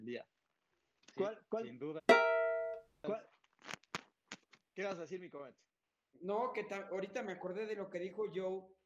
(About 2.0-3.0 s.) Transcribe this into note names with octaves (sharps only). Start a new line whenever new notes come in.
A#4 E5